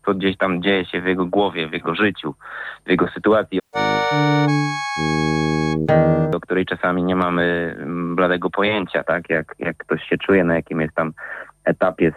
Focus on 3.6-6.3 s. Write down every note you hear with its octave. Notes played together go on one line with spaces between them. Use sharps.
G#1 A#4 D5 F#5
D3
G#5 C#6
D#2
E2 D#3 D4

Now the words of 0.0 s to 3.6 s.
co gdzieś tam dzieje się w jego głowie, w jego życiu, w jego sytuacji,